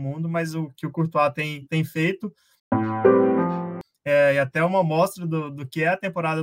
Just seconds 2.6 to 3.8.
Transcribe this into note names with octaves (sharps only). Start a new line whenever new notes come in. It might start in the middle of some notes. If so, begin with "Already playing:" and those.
A2
G3 C4 G4 B4
F3